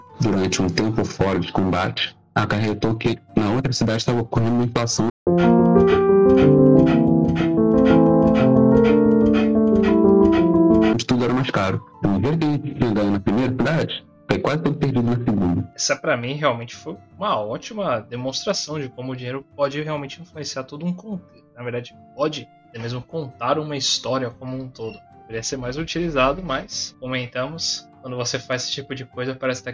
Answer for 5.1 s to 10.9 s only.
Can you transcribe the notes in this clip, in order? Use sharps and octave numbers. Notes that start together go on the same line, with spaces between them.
F3
A#3
F3
G4
G4
G3
C4
D3
C4
E3
A#3
E3
E3
E3
A3
C4
E3
C4
A3
C3
A3
A#4
D4
A3
D4
D4
A3
G3
E4
G3
E4
F3
E4
A3